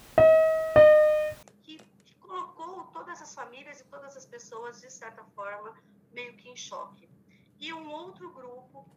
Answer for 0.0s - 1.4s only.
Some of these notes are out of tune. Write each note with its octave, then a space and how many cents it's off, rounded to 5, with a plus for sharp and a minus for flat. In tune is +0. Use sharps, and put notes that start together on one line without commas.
D#5 +40
D#5 -35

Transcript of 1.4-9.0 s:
que, que colocou todas as famílias e todas as pessoas, de certa forma, meio que em choque. E um outro grupo